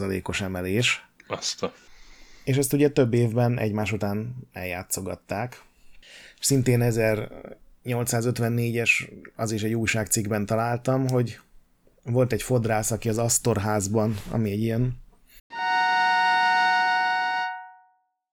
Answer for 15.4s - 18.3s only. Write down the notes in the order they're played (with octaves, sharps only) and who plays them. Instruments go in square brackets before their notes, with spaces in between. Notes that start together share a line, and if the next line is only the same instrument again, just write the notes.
[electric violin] F#5 A#5